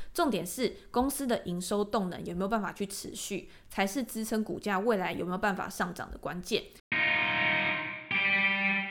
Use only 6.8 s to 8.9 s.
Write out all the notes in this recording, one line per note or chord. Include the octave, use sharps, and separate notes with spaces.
D#4 F4
G3 G4